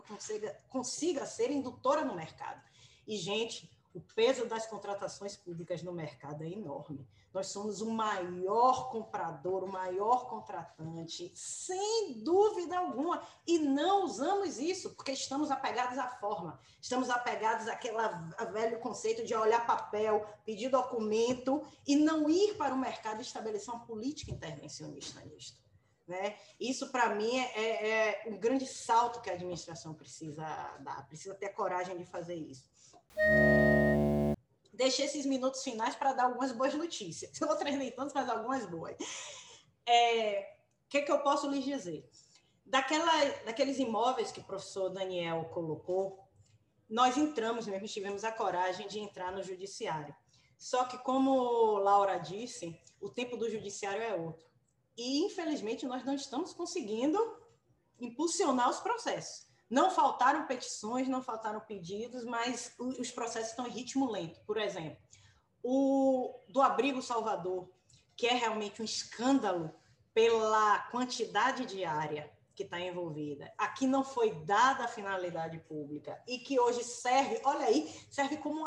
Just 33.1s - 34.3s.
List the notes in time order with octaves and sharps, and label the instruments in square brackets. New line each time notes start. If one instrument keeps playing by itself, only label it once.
[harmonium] D2 [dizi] D#5